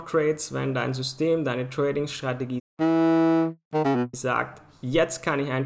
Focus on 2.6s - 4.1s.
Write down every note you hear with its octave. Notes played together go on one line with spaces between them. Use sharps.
E3
D#3
C#3
B2